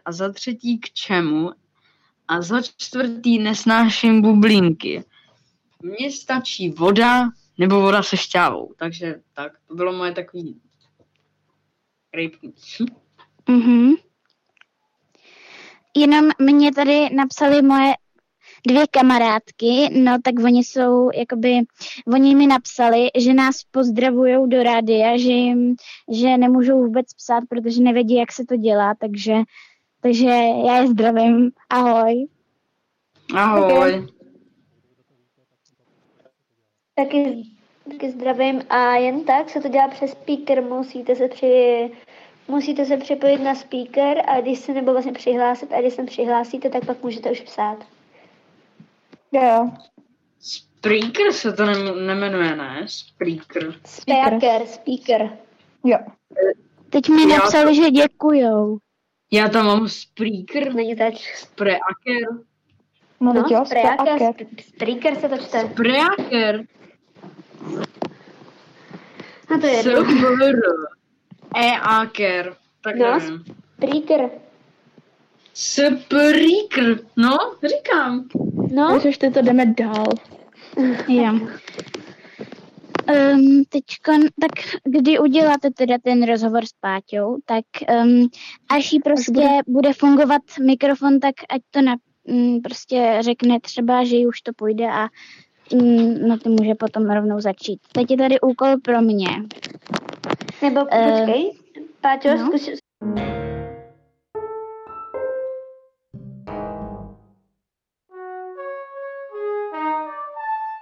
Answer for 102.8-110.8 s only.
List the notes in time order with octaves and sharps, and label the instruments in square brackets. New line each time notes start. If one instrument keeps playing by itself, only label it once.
[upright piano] A2 G#3 A#3
[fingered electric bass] D2 A2 C3 [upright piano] A#4 C#5 F5
[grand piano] A4
E6
C5
[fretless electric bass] C3 G3
[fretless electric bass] D#1 [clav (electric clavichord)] G#2 D#3 E3
[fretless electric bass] G#1 G3
[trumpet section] F#4
C#5
C#5
G#4
D#4
D5
A5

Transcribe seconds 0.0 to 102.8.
a za třetí k čemu a za čtvrtý nesnáším bublinky. Mně stačí voda nebo voda se šťávou, takže tak, to bylo moje takový rejpnutí. Mhm. Jenom mě tady napsali moje dvě kamarádky, no tak oni jsou, jakoby, oni mi napsali, že nás pozdravujou do rádia, že jim, že nemůžou vůbec psát, protože nevědí, jak se to dělá, takže, takže já je zdravím. Ahoj. Ahoj. Taky, taky zdravím a jen tak se to dělá přes speaker, musíte se při, musíte se připojit na speaker a když se nebo vlastně přihlásit a když se přihlásíte, tak pak můžete už psát. Jo, jo. Spreaker se to nem- nemenuje, ne? Spreaker. Speaker, speaker. Jo. Teď mi Já napsali, že děkujou. Já tam mám Spreaker, Není to Spreaker, No, no, no jo, speaker, speaker. sp- speaker se to čte. Spreaker, No to je jedno. Super, Eaker, tak No, nevím. Spreaker, no, říkám. No, Když to jdeme dál. Jo. Um, teďko, tak kdy uděláte teda ten rozhovor s Páťou, tak um, až jí prostě bude fungovat mikrofon, tak ať to na, um, prostě řekne třeba, že jí už to půjde a no ty může potom rovnou začít. Teď je tady úkol pro mě. nebo Eh, počkej. Páťo, no. zkus,